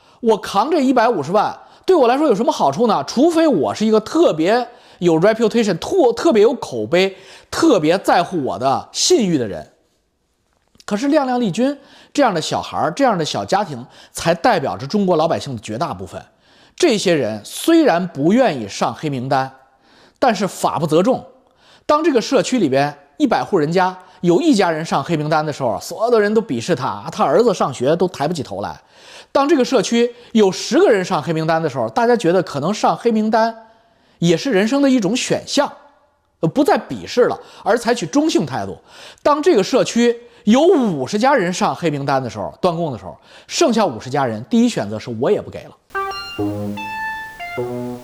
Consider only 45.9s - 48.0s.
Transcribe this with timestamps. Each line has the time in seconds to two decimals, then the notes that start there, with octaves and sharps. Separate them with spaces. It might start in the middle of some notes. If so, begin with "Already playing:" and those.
45.95 G4
46.11 F6
46.39 G#2
46.77 A5
47.39 F5
47.58 B2